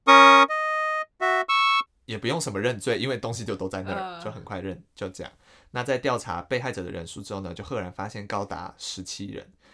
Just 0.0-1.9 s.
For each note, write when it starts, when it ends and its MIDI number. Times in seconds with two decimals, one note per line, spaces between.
0.08 0.43 61
0.08 0.43 70
0.08 0.43 85
0.08 0.43 87
0.49 1.02 75
1.21 1.41 66
1.21 1.41 76
1.49 1.80 85
1.49 1.80 88